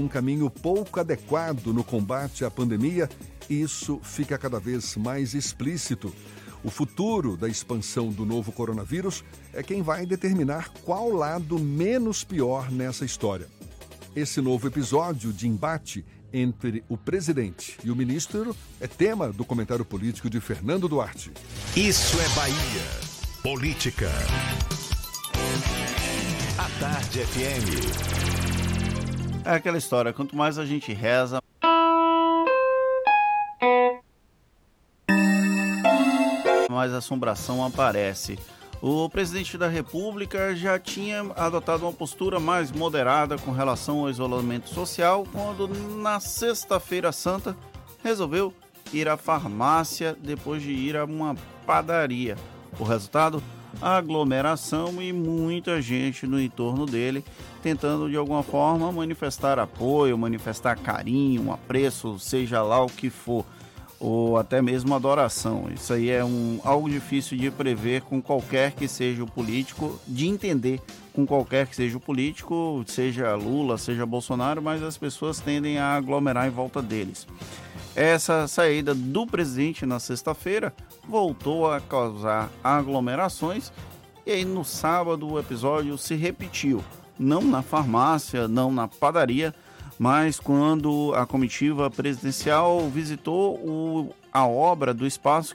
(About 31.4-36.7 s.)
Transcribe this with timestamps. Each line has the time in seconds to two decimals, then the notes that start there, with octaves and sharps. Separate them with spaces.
31.64 E4
32.47 C5
33.07 G#5
33.62 B3
35.09 G3 D#4 A6 A#6 E7
35.84 C4 C#4 E5 F5 A5 E7
36.45 F#4 A#4 C5 E5 F5 G#5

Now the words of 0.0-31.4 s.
um caminho pouco adequado no combate à pandemia, isso fica cada vez mais explícito. O futuro da expansão do novo coronavírus é quem vai determinar qual lado menos pior nessa história. Esse novo episódio de embate entre o presidente e o ministro é tema do comentário político de Fernando Duarte. Isso é Bahia. Política. A Tarde FM. É aquela história, quanto mais a gente reza,